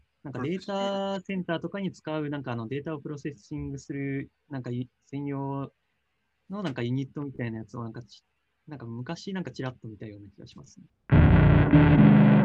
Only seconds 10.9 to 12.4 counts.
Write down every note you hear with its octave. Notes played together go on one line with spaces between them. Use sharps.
D#1 E2 A#2 D3
A1 F2 D3
E1 E2 D#3 D4
C3 D#3 G#3 C#4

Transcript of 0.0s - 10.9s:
なんかデータセンターとかに使う、なんかあのデータをプロセッシングする、なんかい専用のなんかユニットみたいなやつをなんかち、なんか昔なんかちらっと見たような気がしますね。